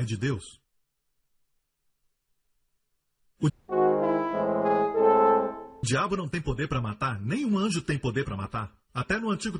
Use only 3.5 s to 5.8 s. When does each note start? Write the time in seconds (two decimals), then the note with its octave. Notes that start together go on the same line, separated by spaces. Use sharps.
3.69 D#3 G#3 C4 F#4
4.00 E4
4.32 A2 E3 G#3 C4
4.62 G#4
4.94 A2 G#3 C4 A4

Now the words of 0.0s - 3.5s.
de Deus. O